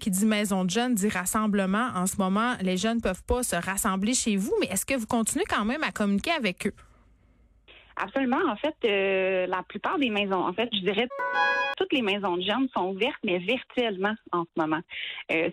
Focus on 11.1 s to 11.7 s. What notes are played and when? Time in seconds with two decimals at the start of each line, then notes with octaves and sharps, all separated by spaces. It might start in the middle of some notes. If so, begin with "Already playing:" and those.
Already playing: C#5
11.19 B4
11.35 B4 G#5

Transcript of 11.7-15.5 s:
toutes les maisons de jeunes sont ouvertes, mais virtuellement en ce moment. Euh,